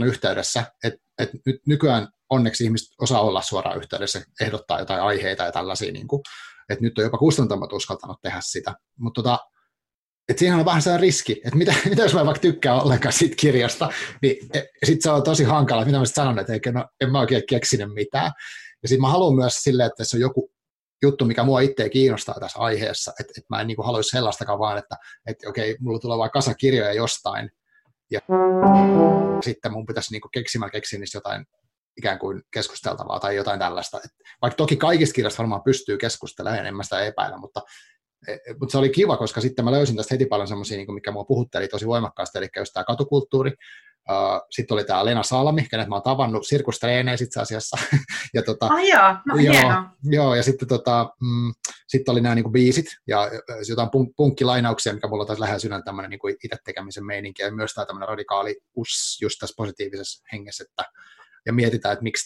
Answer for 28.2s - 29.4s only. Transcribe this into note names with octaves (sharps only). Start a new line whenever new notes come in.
F#3
G3
E3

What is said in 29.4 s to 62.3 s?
sitten mun pitäisi niin keksimällä keksiä niistä jotain ikään kuin keskusteltavaa tai jotain tällaista. Et vaikka toki kaikista kirjoista varmaan pystyy keskustelemaan, en mä sitä epäillä, mutta, mutta se oli kiva, koska sitten mä löysin tästä heti paljon semmoisia, niin mikä mua puhutteli tosi voimakkaasti, eli just tämä katukulttuuri, Uh, sitten oli tämä Lena Salmi, kenet mä oon tavannut sirkustreeneissä itse asiassa. ja tota, ah, joo, no, joo, joo, ja sitten tota, mm, sit oli nämä niinku biisit ja jotain punk- punkkilainauksia, mikä mulla taas lähellä sydän tämmöinen niinku itse tekemisen meininki ja myös tämä tämmöinen radikaali us just tässä positiivisessa hengessä, että ja mietitään, että miksi